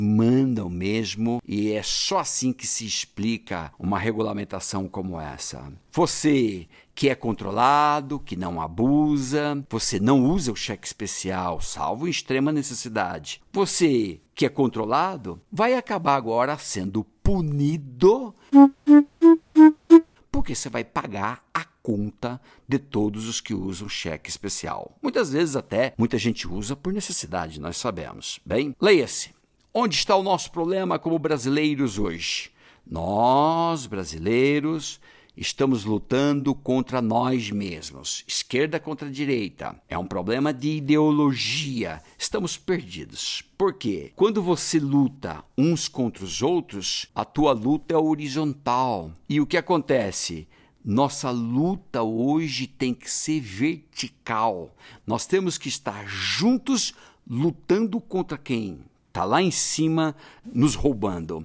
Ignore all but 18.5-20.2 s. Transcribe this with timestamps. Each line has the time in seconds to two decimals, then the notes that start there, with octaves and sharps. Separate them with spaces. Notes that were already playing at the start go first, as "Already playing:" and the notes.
18.53 C#4
18.88 D4
19.22 E4
19.56 D#4
19.91 E4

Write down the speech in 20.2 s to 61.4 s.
porque você vai pagar a conta de todos os que usam cheque especial. Muitas vezes até muita gente usa por necessidade, nós sabemos. Bem, leia-se. Onde está o nosso problema como brasileiros hoje? Nós, brasileiros, estamos lutando contra nós mesmos, esquerda contra direita. É um problema de ideologia. Estamos perdidos. Por quê? Quando você luta uns contra os outros, a tua luta é horizontal. E o que acontece? Nossa luta hoje tem que ser vertical. Nós temos que estar juntos lutando contra quem está lá em cima nos roubando.